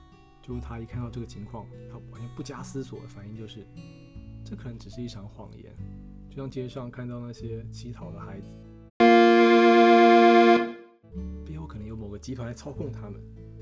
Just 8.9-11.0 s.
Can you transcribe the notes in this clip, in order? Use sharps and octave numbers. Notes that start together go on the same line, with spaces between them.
A#3 F4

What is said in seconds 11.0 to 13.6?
背后可能有某个集团来操控他们，